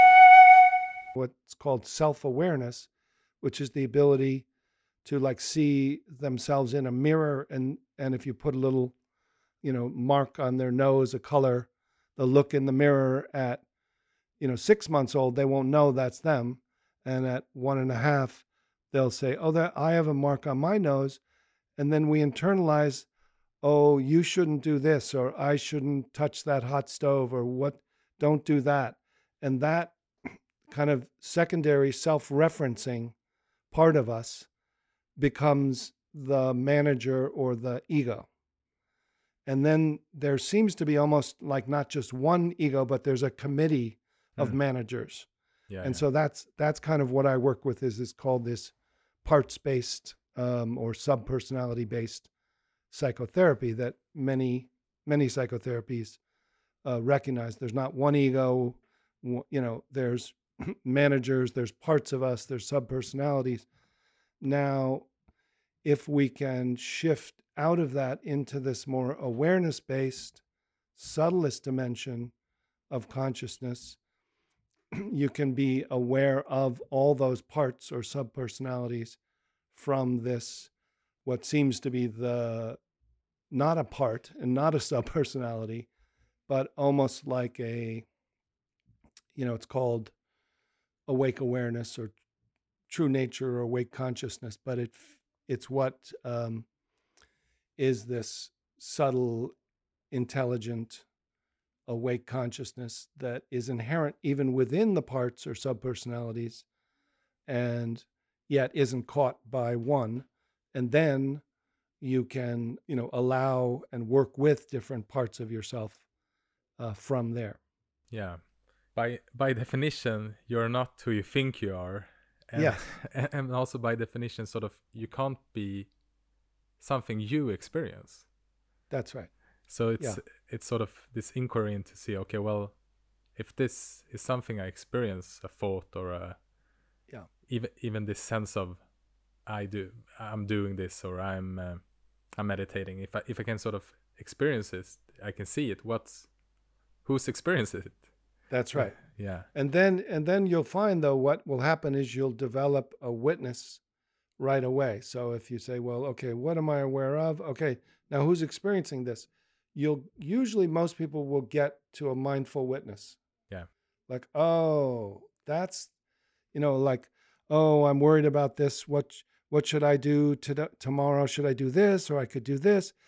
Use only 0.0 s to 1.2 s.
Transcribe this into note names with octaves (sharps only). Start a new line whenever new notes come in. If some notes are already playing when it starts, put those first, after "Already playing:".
Already playing: F#5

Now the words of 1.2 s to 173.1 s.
what's called self awareness, which is the ability to like see themselves in a mirror and and if you put a little you know mark on their nose a color they'll look in the mirror at you know six months old they won't know that's them. And at one and a half they'll say oh that i have a mark on my nose. And then we internalize oh you shouldn't do this or i shouldn't touch that hot stove or what don't do that and that kind of secondary self-referencing part of us becomes the manager or the ego and then there seems to be almost like not just one ego but there's a committee of Hmm. managers Yeah. and yeah. so that's that's kind of what I work with is is called this parts based um, or sub personality based psychotherapy that many many psychotherapies uh, recognize. There's not one ego, you know. There's managers, there's parts of us, there's sub personalities. Now, if we can shift out of that into this more awareness based, subtlest dimension of consciousness, you can be aware of all those parts or subpersonalities from this what seems to be the not a part and not a subpersonality but almost like a you know it's called awake awareness or true nature or awake consciousness but it it's what um, is this subtle intelligent awake consciousness that is inherent even within the parts or subpersonalities and yet isn't caught by one. And then you can you know allow and work with different parts of yourself uh, from there Yeah. By by definition, you're not who you think you are. And, Yeah. And also by definition, sort of, you can't be something you experience. that's right So it's Yeah. it's sort of this inquiry into see, okay, well, if this is something I experience, a thought or a Yeah. even even this sense of I do I'm doing this or I'm uh, I'm meditating. If I if I can sort of experience this, I can see it. What's who's experienced it? that's right Yeah. and then and then you'll find though what will happen is you'll develop a witness right away so if you say well okay what am i aware of okay now who's experiencing this you'll usually most people will get to a mindful witness Yeah. like oh that's you know like oh i'm worried about this what what should i do to, tomorrow? Should i do this or i could do this?